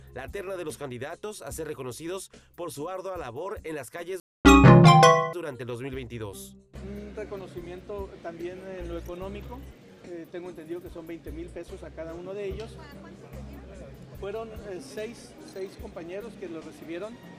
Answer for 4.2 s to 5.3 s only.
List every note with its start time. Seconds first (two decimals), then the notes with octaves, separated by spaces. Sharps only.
4.45 B1 C#4 G4 C#6 D#6 D#7
4.64 C3 E3 F#3 G#3 F4
4.84 D#3 F5 G5 C6
5.03 B4 E5 C6 C#6 B6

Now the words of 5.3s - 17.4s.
durante el 2022. Un reconocimiento también en lo económico, eh, tengo entendido que son 20 mil pesos a cada uno de ellos. Fueron eh, seis, seis compañeros que lo recibieron